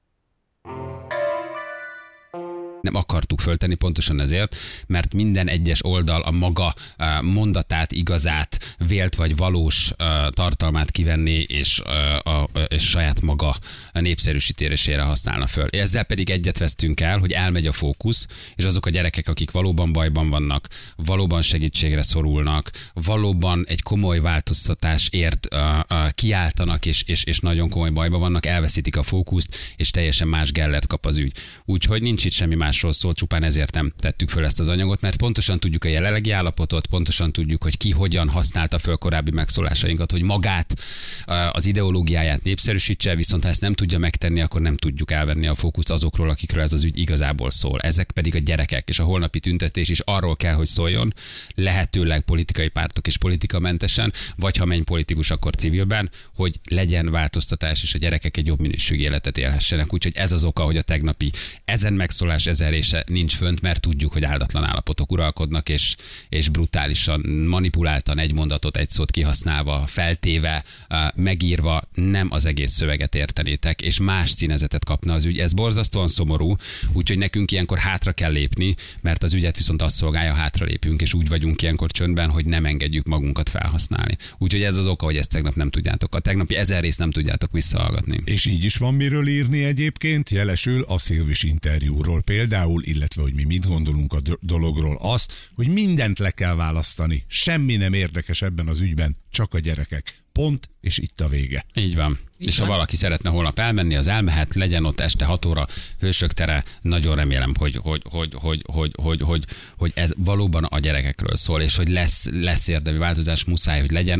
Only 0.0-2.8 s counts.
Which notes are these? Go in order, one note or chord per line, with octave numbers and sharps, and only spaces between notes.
F2 A2 C3
E4 F4 D5 D#5 C#7 E7
D6 F#6 A6 B6
F3